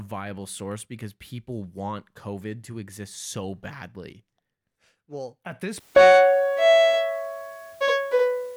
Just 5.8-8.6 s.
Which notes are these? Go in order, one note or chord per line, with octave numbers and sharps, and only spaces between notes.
C#5 F#5
E5
C#5
B4